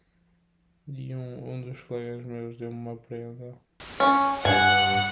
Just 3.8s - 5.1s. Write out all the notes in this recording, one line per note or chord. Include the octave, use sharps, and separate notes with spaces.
C#4
G2 F#5 G#5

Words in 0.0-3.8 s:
e um, um dos colegas meus deu-me uma prenda